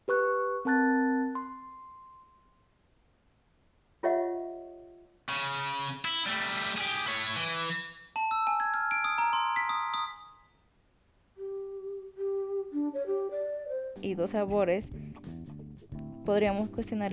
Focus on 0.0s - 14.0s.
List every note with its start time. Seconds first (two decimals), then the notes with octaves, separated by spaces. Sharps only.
0.08 G4 B4 C#6 F#6
0.65 C4 A#4 A5 F#6 A6
1.35 C6
4.03 F4 G4 C#5 D#5 E5 F#5
5.30 C#3
6.05 E4
6.26 G3 A3
6.77 G4 G#4
7.06 E4 C#5
7.36 E3
8.16 A5
8.31 E6
8.47 G#5
8.60 G#6
8.74 F6
8.91 D7
9.04 D#6
9.18 A#5
9.33 C6
9.56 B6
9.69 D#6
9.94 D#6
11.37 G4
12.18 G4
12.73 D4
12.94 C#5
13.07 G4
13.31 D5
13.69 C5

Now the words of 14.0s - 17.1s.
y dos sabores podríamos cuestionar